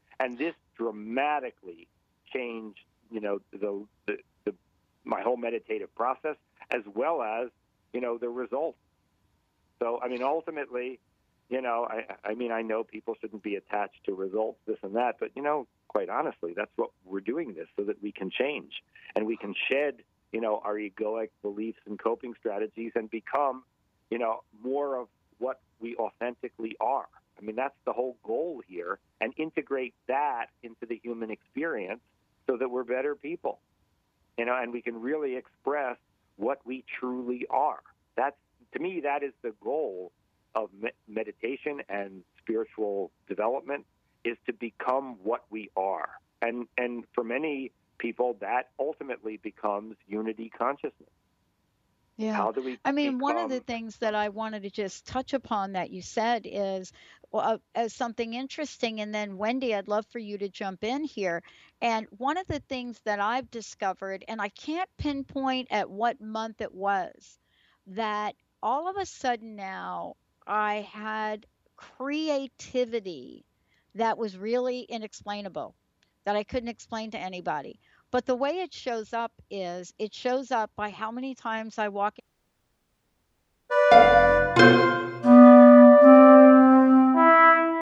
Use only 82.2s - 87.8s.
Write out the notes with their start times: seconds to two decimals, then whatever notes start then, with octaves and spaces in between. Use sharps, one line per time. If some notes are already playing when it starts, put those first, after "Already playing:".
83.70 B4 D5
83.91 F1 F5
84.56 B2 F4 C5
85.23 B3 D5
86.01 C4
87.15 E4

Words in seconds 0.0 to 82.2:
And this dramatically changed, you know, the, the, the my whole meditative process as well as, you know, the results. So, I mean, ultimately, you know, I, I mean, I know people shouldn't be attached to results, this and that, but, you know, quite honestly, that's what we're doing this so that we can change and we can shed, you know, our egoic beliefs and coping strategies and become, you know, more of what we authentically are. I mean, that's the whole goal here, and integrate that into the human experience so that we're better people, you know, and we can really express what we truly are. That's to me, that is the goal of me- meditation and spiritual development is to become what we are. And, and for many people, that ultimately becomes unity consciousness. Yeah. How do we? I mean, one of the things that I wanted to just touch upon that you said is well, uh, as something interesting. And then, Wendy, I'd love for you to jump in here. And one of the things that I've discovered, and I can't pinpoint at what month it was, that all of a sudden now I had creativity that was really inexplainable, that I couldn't explain to anybody. But the way it shows up is it shows up by how many times I walk